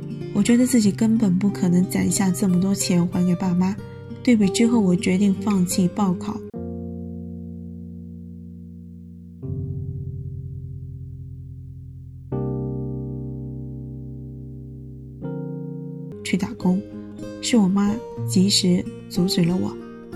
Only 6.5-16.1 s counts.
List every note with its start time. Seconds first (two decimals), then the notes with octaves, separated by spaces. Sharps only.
6.54 F2 F3 A#3
9.43 G1 F2 C3
12.32 C2 C3 A#3 D4 G4
15.22 D3 F3 C4 A#4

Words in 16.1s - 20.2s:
去打工，是我妈及时阻止了我。